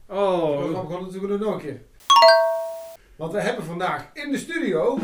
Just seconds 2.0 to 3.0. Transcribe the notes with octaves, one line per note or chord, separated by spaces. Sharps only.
C#6
A#5
E5
G6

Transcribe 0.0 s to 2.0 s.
Oh, Dat gaan we gewoon natuurlijk nog een keer.